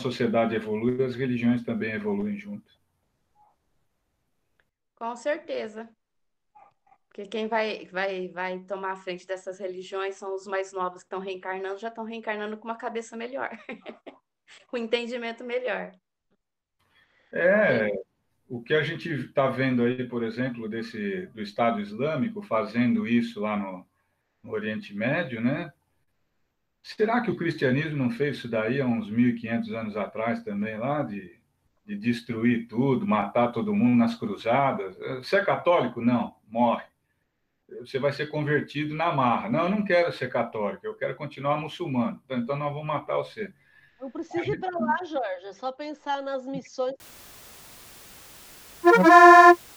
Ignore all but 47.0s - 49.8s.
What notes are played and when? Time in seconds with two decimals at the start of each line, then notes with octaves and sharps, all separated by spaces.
48.86 F4
48.92 A#4
48.97 F#3
49.03 E4
49.08 F4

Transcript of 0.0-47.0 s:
sociedade evolui, as religiões também evoluem junto. Com certeza. Porque quem vai, vai, vai tomar a frente dessas religiões são os mais novos que estão reencarnando, já estão reencarnando com uma cabeça melhor, com entendimento melhor. É, o que a gente está vendo aí, por exemplo, desse do Estado Islâmico fazendo isso lá no, no Oriente Médio, né? Será que o cristianismo não fez isso daí há uns 1.500 anos atrás também, lá, de de destruir tudo, matar todo mundo nas cruzadas. Você é católico? Não, morre. Você vai ser convertido na marra. Não, eu não quero ser católico, eu quero continuar muçulmano. Então nós vamos matar você. Não precisa ir para lá, Jorge. É só pensar nas missões